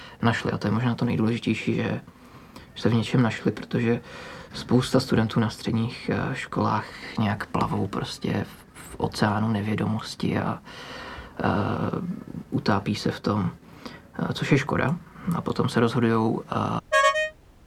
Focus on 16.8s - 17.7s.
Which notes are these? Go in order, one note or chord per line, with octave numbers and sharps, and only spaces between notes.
C#5 D#5
C#5 D#5
D#5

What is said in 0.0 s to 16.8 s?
našli. A to je možná to nejdůležitější, že, že se v něčem našli, protože spousta studentů na středních eh, školách nějak plavou prostě v, oceánu nevědomosti a, a utápí se v tom, a, což je škoda. A potom se rozhodují